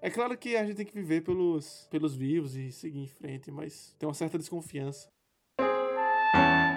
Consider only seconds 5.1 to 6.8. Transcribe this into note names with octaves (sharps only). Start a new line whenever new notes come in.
C4 G#4
A5
E2 C#4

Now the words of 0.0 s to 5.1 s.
É claro que a gente tem que viver pelos, pelos vivos e seguir em frente, mas tem uma certa desconfiança.